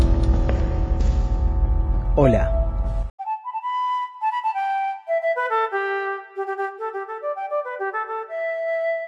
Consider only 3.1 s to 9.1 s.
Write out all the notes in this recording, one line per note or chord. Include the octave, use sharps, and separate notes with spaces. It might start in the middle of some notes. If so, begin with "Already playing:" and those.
G5
A5
B5
A5
B5
A5
B5
A5
G5
E5
E5
B4
A4
G4
G4
G4
G4
A4
G4
A4
D5
G5
D5
B4
G4
A4
A4
E5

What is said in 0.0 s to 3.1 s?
Hola.